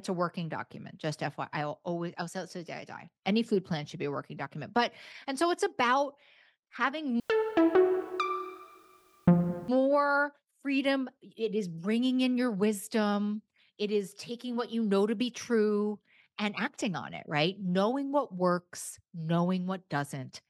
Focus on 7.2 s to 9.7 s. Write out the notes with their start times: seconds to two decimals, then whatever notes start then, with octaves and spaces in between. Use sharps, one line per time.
7.30 A4
7.57 E4
7.75 F#4
8.20 D6
9.27 F3